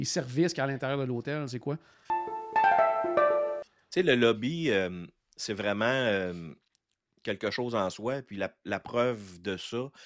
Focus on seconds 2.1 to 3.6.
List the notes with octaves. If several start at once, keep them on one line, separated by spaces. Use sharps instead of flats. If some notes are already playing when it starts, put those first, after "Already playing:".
Already playing: F4 A5
A4
A4 A5
G5
F5
A4 E5
F4
D5
A4